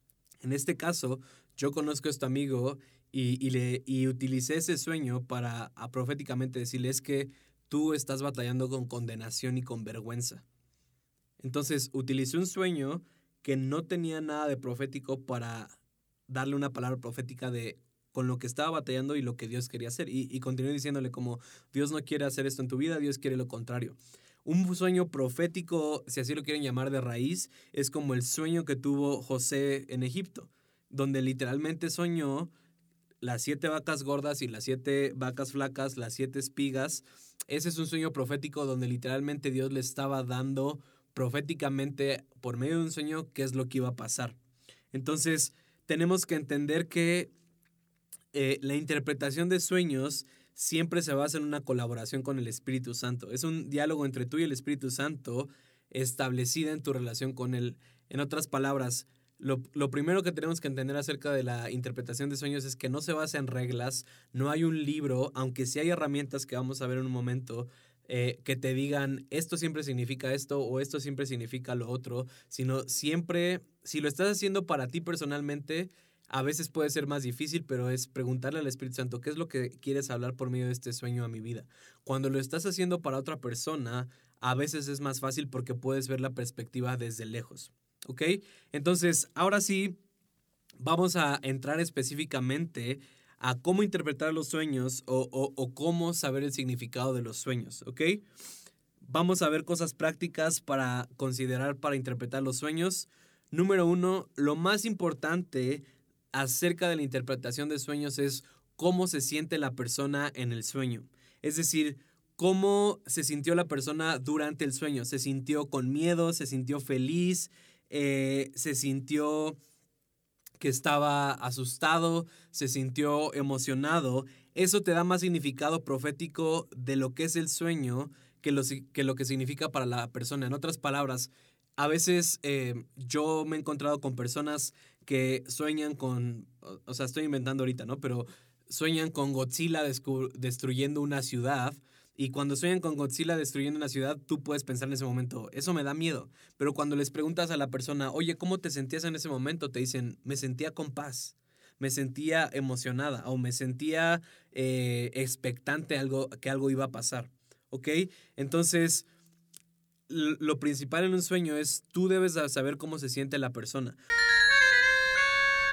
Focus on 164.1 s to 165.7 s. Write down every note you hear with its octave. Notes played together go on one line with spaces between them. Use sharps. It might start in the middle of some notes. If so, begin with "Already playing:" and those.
Already playing: A#4
A6
G#6
G#6
C#5 G6
C5
B4
C5
C#5 F#6